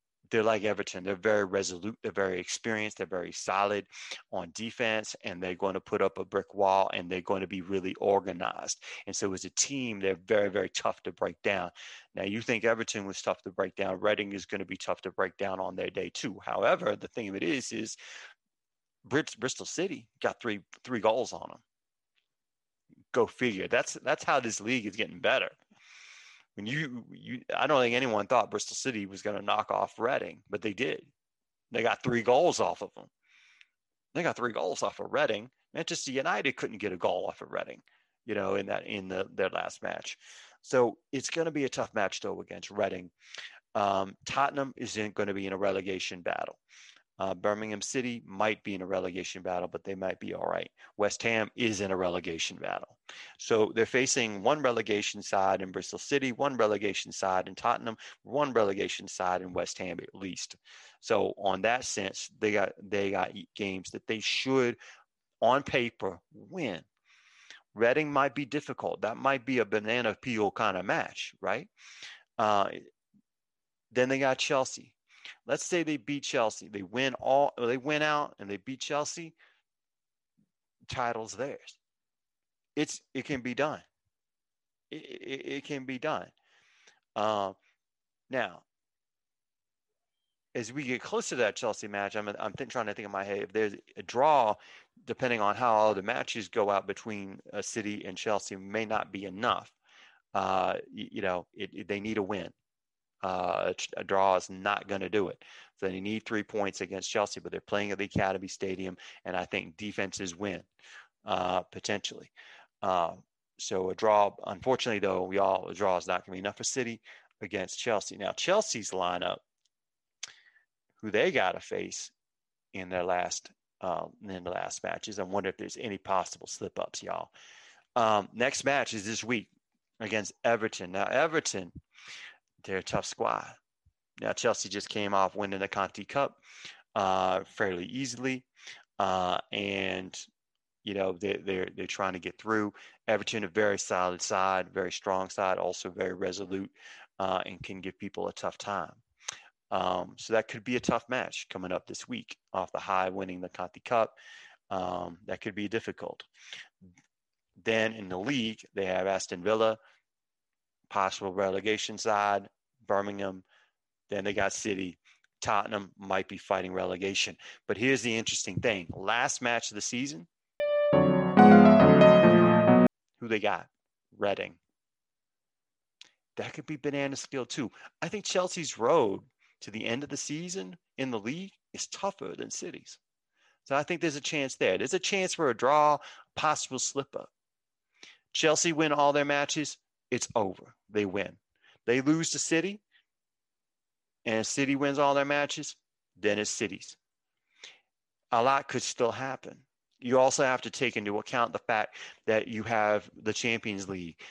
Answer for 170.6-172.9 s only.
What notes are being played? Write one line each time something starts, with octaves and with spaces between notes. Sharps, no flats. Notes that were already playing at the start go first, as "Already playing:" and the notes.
Already playing: D5
F2 D3 F#3 C#5
G#2 F3 G#3 B3 F#5
F5
E5
F2 D3 F#3 A3 D#5
D#5
A#2 F3 A3
B2 F#3 B3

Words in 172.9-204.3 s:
who they got? Reading. That could be banana field too. I think Chelsea's road to the end of the season in the league is tougher than City's. So I think there's a chance there. There's a chance for a draw, possible slip up. Chelsea win all their matches, it's over. They win. They lose to City, and City wins all their matches, then it's City's. A lot could still happen. you also have to take into account the fact that you have the Champions League.